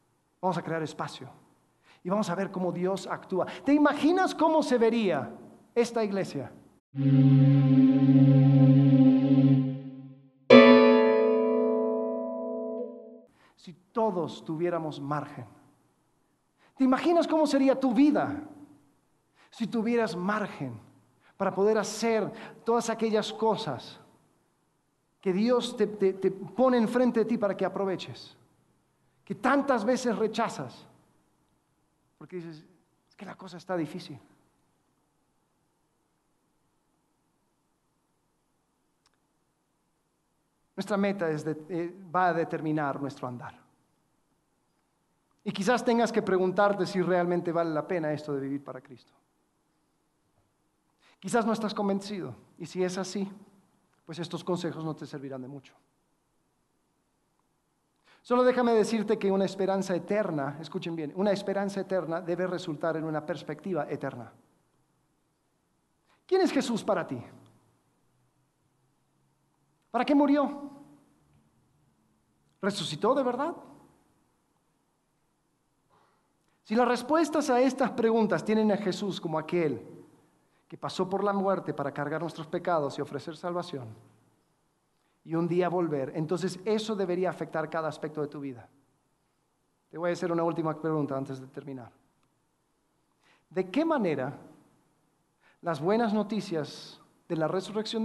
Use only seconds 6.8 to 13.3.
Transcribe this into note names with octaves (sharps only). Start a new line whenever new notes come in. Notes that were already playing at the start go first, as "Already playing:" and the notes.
C#3 C4
A3 B3 A4 B4 C#5 D5